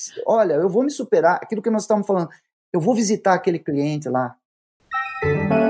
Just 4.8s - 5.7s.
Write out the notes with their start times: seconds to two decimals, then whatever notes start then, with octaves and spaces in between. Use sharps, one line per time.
4.91 G5 E6 A#6
5.05 D#7
5.21 F#2 D3 A4 B6
5.34 D#3 G3
5.50 A#3 C#4 A4 E5 F#6 D#7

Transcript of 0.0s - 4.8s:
olha, eu vou me superar. Aquilo que nós estamos falando. Eu vou visitar aquele cliente lá.